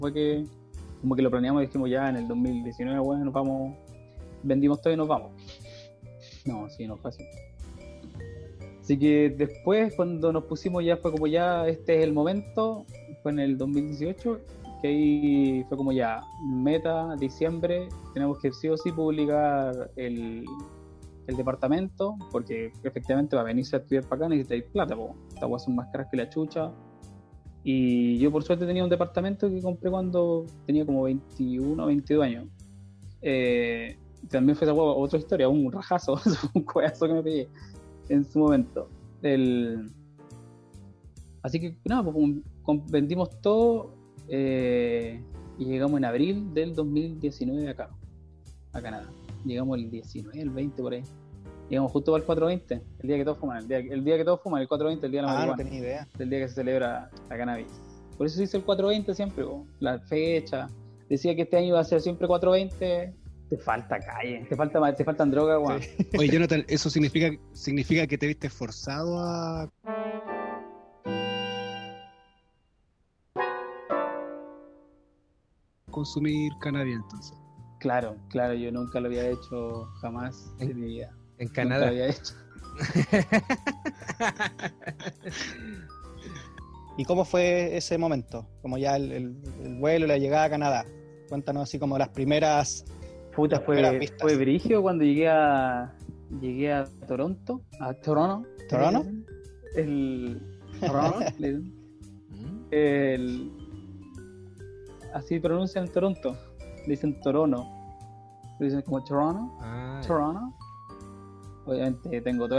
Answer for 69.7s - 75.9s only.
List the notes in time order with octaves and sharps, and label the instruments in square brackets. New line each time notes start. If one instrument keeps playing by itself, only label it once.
[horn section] G#3 A3
G#2 A#3 F4 G4 D5 A5
[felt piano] A2 G3 [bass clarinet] B4 [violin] G5 F7
[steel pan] F#4 G4 B4 C5 G#5 A#5
D4 F4 B4 C#5 D5 E5